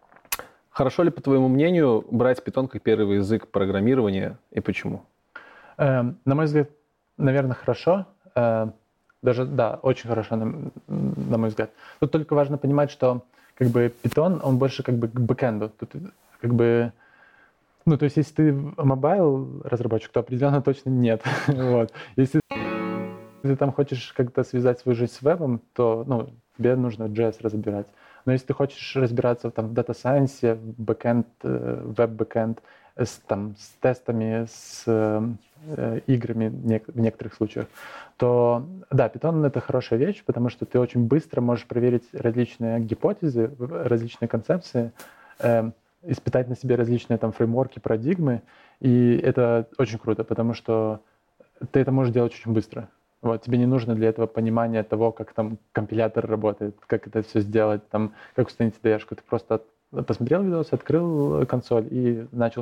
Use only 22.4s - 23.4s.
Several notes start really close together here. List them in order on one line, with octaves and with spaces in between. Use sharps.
C#4 A2 F3 F#3